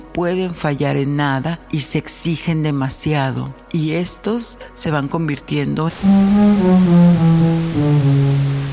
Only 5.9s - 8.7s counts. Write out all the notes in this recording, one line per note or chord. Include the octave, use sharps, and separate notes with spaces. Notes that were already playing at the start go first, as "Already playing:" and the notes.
G3
G#3
F#3
F3
E3
D3
C#3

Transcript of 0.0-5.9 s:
pueden fallar en nada y se exigen demasiado. Y estos se van convirtiendo